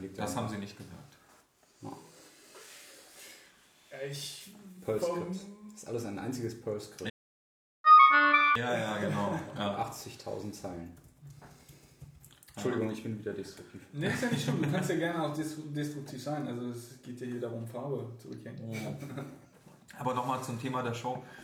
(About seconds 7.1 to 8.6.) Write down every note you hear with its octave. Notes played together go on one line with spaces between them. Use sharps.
D#6
C#6
D4
D6